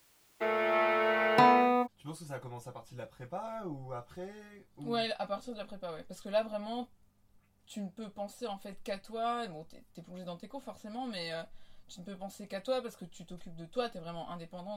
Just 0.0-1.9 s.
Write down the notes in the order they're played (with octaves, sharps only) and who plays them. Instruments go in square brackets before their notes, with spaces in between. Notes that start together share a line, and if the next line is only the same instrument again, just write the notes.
[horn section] A#2 A3
[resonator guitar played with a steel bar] B3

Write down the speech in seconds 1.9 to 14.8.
Tu penses que ça commence à partir de la prépa ou après ou- Ouais, à partir de la prépa, ouais. Parce que là, vraiment, tu ne peux penser en fait qu'à toi. Bon, t'es t'es plongé dans tes cours forcément, mais euh, tu ne peux penser qu'à toi parce que tu t'occupes de toi, t'es vraiment indépendant,